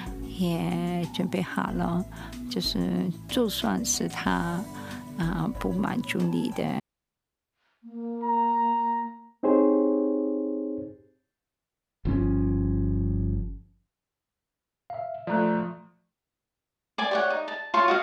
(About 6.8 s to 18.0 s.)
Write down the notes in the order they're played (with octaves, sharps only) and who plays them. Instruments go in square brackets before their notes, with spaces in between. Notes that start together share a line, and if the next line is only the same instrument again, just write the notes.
[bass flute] A#3
[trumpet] A#5
[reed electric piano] C4 D#4 G4 G#4 C5 C#5
[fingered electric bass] G1 F3 C#4
[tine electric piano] E5 F5
[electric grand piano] F3 A3 [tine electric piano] D5 A#5 F#6
[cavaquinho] D5 G#5 D6
G4 C#5 F#5
D#4
A5
F4 C#5 A5 C#6
F#4 D#5 F5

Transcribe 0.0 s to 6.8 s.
也准备好了，就是就算是他啊不满足你的